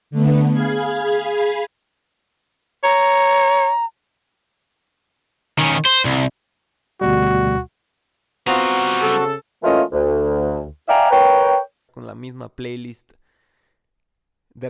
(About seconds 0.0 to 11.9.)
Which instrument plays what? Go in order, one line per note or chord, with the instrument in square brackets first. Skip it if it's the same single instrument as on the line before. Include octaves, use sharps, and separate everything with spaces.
[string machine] D3 A3 B3
G#4 F5 B5 G#6
[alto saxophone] C#5 [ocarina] A#5
[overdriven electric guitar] D#3 C#4
C5
C2
[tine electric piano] D2 B2 G3 [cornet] F#4
[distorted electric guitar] G3 A#5 [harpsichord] B3 C4 F4 [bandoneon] F#4
[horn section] C#3 A4
[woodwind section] E3 A3 A#3 C#4 F4 D#5
D2
D5 E5 F5 G5 G#5 A#5
A#4 B4 C#5 G5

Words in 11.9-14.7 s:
con la misma playlist de